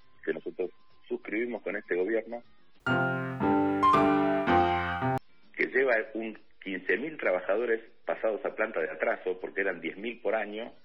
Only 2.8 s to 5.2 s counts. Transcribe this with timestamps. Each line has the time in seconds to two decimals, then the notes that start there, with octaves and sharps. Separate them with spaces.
2.86 C3 F3 C4 F6
3.40 G2 D3 G3
3.83 C6
3.93 D2 D3 G3 D6
4.47 F2 F3 C4
5.02 C3